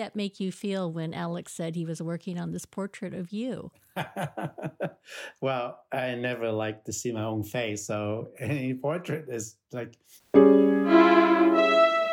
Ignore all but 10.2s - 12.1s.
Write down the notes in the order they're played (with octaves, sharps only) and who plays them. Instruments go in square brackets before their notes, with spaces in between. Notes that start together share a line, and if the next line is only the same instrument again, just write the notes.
[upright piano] G3 C#4 G#4
[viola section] E4 F4
E5